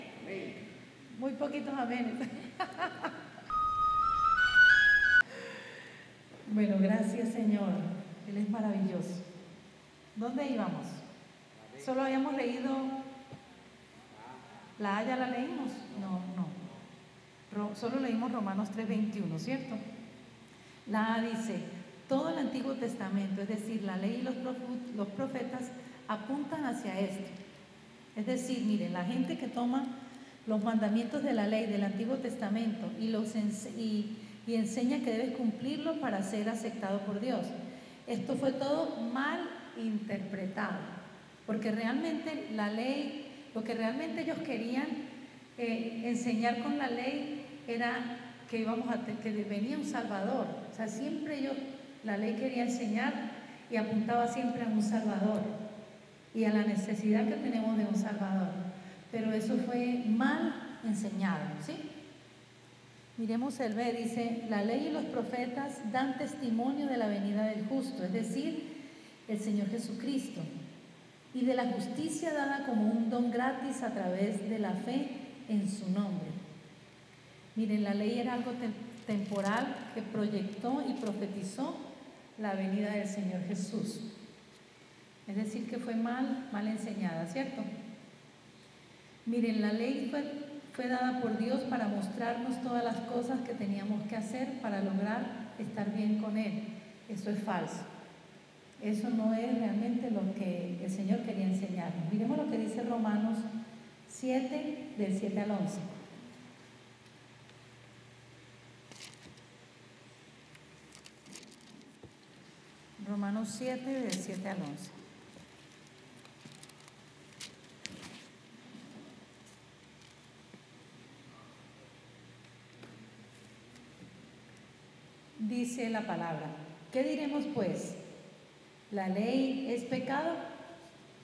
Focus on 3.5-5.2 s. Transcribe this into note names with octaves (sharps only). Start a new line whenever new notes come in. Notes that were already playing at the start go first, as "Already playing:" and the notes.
Already playing: D#6
E6
D#6
E6
F#6
G#6
F#6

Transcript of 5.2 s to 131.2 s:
bueno, gracias Señor. Él es maravilloso. ¿Dónde íbamos? Solo habíamos leído... ¿La A ya la leímos? No, no. solo leímos Romanos 3:21, ¿cierto? La A dice, todo el Antiguo Testamento, es decir, la ley y los, profetas, apuntan hacia esto. Es decir, miren, la gente que toma los mandamientos de la ley del Antiguo Testamento y, los y enseña que debes cumplirlos para ser aceptado por Dios. Esto fue todo mal interpretado, porque realmente la ley, lo que realmente ellos querían eh, enseñar con la ley era que íbamos a que venía un Salvador. O sea, siempre ellos, la ley quería enseñar y apuntaba siempre a un Salvador y a la necesidad que tenemos de un Salvador. Pero eso fue mal enseñado, ¿sí? Miremos el B, dice, la ley y los profetas dan testimonio de la venida del justo, es decir, el Señor Jesucristo, y de la justicia dada como un don gratis a través de la fe en su nombre. Miren, la ley era algo temporal que proyectó y profetizó la venida del Señor Jesús. Es decir, que fue mal, mal enseñada, ¿cierto? Miren, la ley fue, fue dada por Dios para mostrarnos todas las cosas que teníamos que hacer para lograr estar bien con Él. Eso es falso. Eso no es realmente lo que el Señor quería enseñarnos. Miremos lo que dice Romanos 7, del 7 al 11. Romanos 7, del 7 al 11. dice la palabra. ¿Qué diremos pues? ¿La ley es pecado?